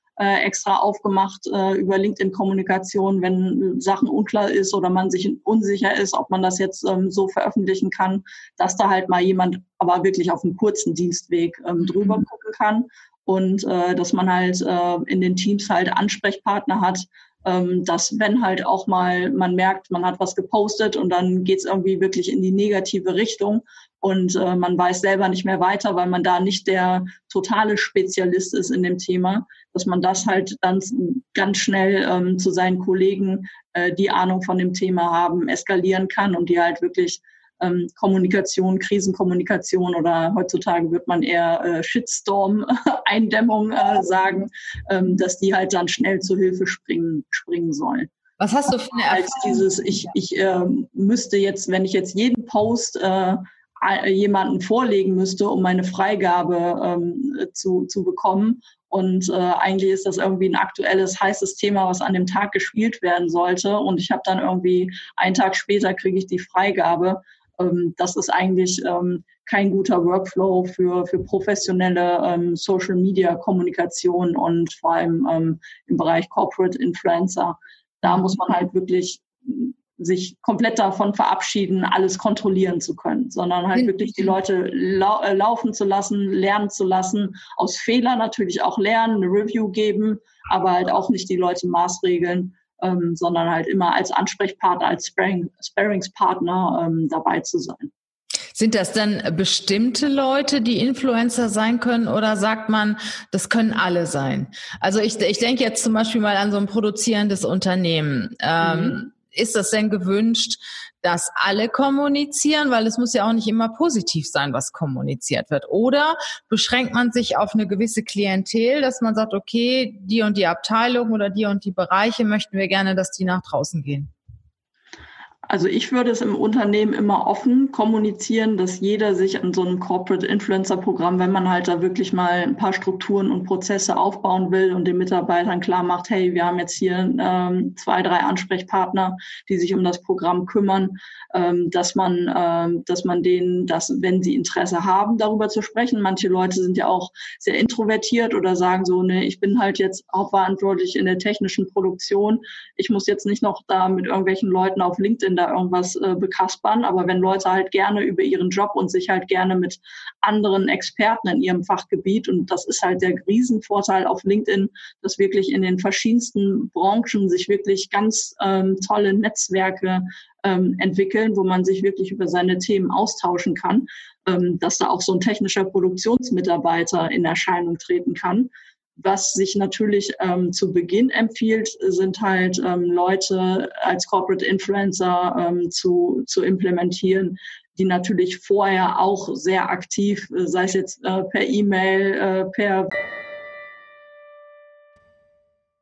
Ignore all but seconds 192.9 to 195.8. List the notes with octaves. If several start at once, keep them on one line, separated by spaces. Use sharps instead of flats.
D5 A#6 B6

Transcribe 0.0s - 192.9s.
äh, extra aufgemacht äh, über LinkedIn-Kommunikation, wenn Sachen unklar ist oder man sich unsicher ist, ob man das jetzt ähm, so veröffentlichen kann, dass da halt mal jemand aber wirklich auf einem kurzen Dienstweg ähm, drüber mhm. gucken kann und äh, dass man halt äh, in den Teams halt Ansprechpartner hat, ähm, dass wenn halt auch mal man merkt, man hat was gepostet und dann geht's irgendwie wirklich in die negative Richtung und äh, man weiß selber nicht mehr weiter, weil man da nicht der totale Spezialist ist in dem Thema, dass man das halt dann ganz schnell ähm, zu seinen Kollegen, äh, die Ahnung von dem Thema haben, eskalieren kann und die halt wirklich ähm, Kommunikation, Krisenkommunikation oder heutzutage wird man eher äh, Shitstorm-Eindämmung äh, sagen, ähm, dass die halt dann schnell zur Hilfe springen, springen sollen. Was hast du für eine Erfahrung? Als dieses, ich, ich äh, müsste jetzt, wenn ich jetzt jeden Post äh, jemanden vorlegen müsste, um meine Freigabe ähm, zu, zu bekommen. Und äh, eigentlich ist das irgendwie ein aktuelles, heißes Thema, was an dem Tag gespielt werden sollte. Und ich habe dann irgendwie einen Tag später kriege ich die Freigabe. Ähm, das ist eigentlich ähm, kein guter Workflow für, für professionelle ähm, Social Media Kommunikation und vor allem im Bereich Corporate Influencer. Da muss man halt wirklich sich komplett davon verabschieden, alles kontrollieren zu können, sondern halt wirklich die Leute lau äh, laufen zu lassen, lernen zu lassen, aus Fehlern natürlich auch lernen, eine Review geben, aber halt auch nicht die Leute maßregeln, ähm, sondern halt immer als Ansprechpartner, als Sparring, Sparringspartner ähm, dabei zu sein. Sind das dann bestimmte Leute, die Influencer sein können oder sagt man, das können alle sein? Also ich, ich denke jetzt zum Beispiel mal an so ein produzierendes Unternehmen. Ähm, mhm. Ist das denn gewünscht, dass alle kommunizieren? Weil es muss ja auch nicht immer positiv sein, was kommuniziert wird. Oder beschränkt man sich auf eine gewisse Klientel, dass man sagt, okay, die und die Abteilung oder die und die Bereiche möchten wir gerne, dass die nach draußen gehen? Also ich würde es im Unternehmen immer offen kommunizieren, dass jeder sich an so einem Corporate Influencer Programm, wenn man halt da wirklich mal ein paar Strukturen und Prozesse aufbauen will und den Mitarbeitern klar macht, hey, wir haben jetzt hier ähm, zwei, drei Ansprechpartner, die sich um das Programm kümmern, ähm, dass man, ähm, dass man denen, dass wenn sie Interesse haben, darüber zu sprechen. Manche Leute sind ja auch sehr introvertiert oder sagen so, ne, ich bin halt jetzt auch verantwortlich in der technischen Produktion. Ich muss jetzt nicht noch da mit irgendwelchen Leuten auf LinkedIn da irgendwas äh, bekaspern. Aber wenn Leute halt gerne über ihren Job und sich halt gerne mit anderen Experten in ihrem Fachgebiet, und das ist halt der Riesenvorteil auf LinkedIn, dass wirklich in den verschiedensten Branchen sich wirklich ganz ähm, tolle Netzwerke ähm, entwickeln, wo man sich wirklich über seine Themen austauschen kann, ähm, dass da auch so ein technischer Produktionsmitarbeiter in Erscheinung treten kann. Was sich natürlich ähm, zu Beginn empfiehlt, sind halt ähm, Leute als Corporate Influencer ähm, zu, zu implementieren, die natürlich vorher auch sehr aktiv, äh, sei es jetzt äh, per E-Mail, äh, per